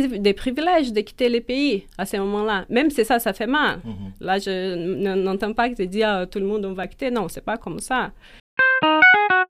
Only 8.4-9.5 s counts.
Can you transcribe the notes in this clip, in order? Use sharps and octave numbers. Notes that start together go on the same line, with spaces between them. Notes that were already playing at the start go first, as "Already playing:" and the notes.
C5
D#4
F#5
G#4
F#4